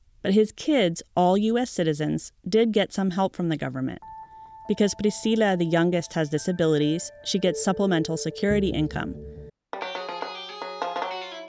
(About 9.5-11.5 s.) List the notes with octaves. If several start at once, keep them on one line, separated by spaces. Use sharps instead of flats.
G3
F#3 G4
F#3 G#4
F3 G#4
F#3 G#4
G4
G#4
F#3
F3
F3
F#3 G4
F#4
F4
E4